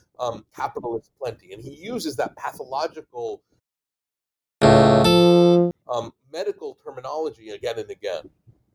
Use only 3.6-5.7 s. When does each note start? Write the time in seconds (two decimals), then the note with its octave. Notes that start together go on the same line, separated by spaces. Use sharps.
4.62 C#2 A2
5.05 F3 A4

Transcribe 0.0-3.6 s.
um, capitalist plenty. And he uses that pathological